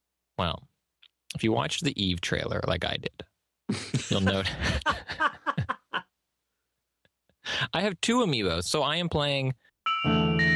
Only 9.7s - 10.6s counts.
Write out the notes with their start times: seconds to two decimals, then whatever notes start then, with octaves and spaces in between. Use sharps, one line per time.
9.86 E6 D7 F7
10.04 E2 D3 A3
10.39 A#6